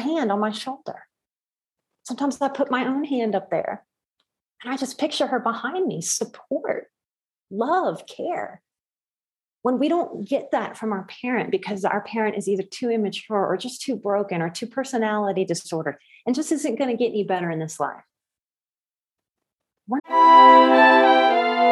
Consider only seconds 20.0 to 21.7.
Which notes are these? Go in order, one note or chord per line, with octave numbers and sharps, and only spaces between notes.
C4 E4 G4 B5
A5
G5
B3 F4 A4 F5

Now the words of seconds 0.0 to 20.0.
hand on my shoulder. Sometimes I put my own hand up there and I just picture her behind me, support, love, care. When we don't get that from our parent because our parent is either too immature or just too broken or too personality disordered and just isn't going to get any better in this life, we're